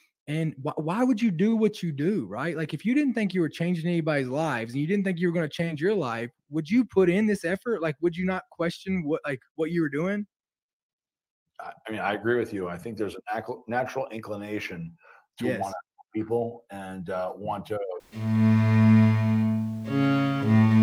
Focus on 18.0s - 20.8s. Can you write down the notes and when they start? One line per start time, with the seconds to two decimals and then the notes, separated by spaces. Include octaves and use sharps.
18.17 A2 A3
19.89 C#3 C#4
20.47 A2 A3